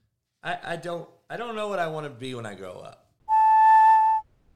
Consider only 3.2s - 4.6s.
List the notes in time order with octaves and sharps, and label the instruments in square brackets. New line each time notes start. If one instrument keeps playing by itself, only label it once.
[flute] A5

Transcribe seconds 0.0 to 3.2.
I, I don't I don't know what I want to be when I grow up.